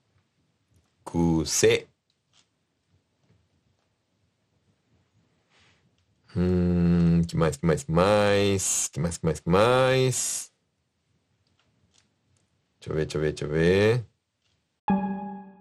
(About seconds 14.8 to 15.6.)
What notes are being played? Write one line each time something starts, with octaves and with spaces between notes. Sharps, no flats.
G3 G#5